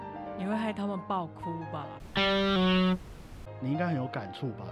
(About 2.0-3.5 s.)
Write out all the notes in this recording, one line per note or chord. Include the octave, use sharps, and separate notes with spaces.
G3
F#3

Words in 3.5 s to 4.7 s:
你应该很有感触吧？